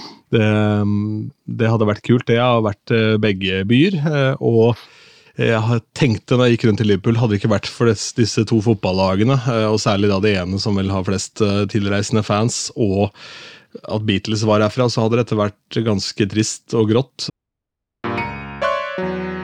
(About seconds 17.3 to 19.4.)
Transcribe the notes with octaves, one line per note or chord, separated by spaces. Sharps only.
G2 A#2
C#2 A#5 C#7 D#7
C#5 D5 E5 C6 C#6 F#6
E2 F#3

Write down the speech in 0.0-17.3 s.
det, det hadde vært kult. Det har vært eh, begge byer. Eh, og jeg tenkte da jeg gikk rundt i Liverpool, hadde det ikke vært for disse to fotballagene, og særlig da det ene som vil ha flest tilreisende fans, og at Beatles var herfra, så hadde dette vært ganske trist og grått.